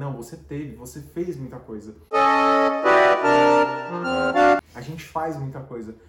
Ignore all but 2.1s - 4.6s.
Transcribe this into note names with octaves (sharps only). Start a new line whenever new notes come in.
C#4 A4 D#5
E4 F#4 G4 B4 D5 D#5
C3 D4 A#4 A5 F6
F3
E2 C4 F6
D4 F#4 F5 A5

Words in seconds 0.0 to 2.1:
Não, você teve, você fez muita coisa.